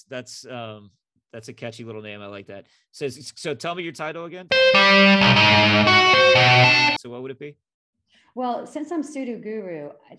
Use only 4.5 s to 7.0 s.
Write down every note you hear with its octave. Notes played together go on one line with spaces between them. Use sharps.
C5
G3
B1
G#2
F#4
C5
B2
D4